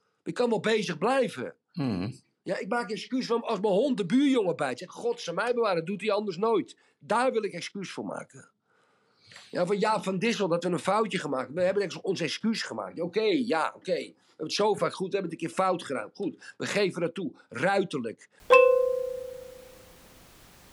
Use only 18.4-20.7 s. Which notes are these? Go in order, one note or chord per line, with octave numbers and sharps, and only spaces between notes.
B4 C5 C6 E7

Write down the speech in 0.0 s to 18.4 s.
Ik kan wel bezig blijven. Ja, ik maak excuus van als mijn hond de buurjongen bijt. Zeg, god, ze mij bewaren, dat doet hij anders nooit. Daar wil ik excuus voor maken. Ja, van van Dissel, dat we een foutje gemaakt hebben. We hebben ex- ons excuus gemaakt. Oké, ja, oké. We hebben het zo vaak goed, we hebben het een keer fout gedaan. Goed, we geven dat toe. Ruiterlijk.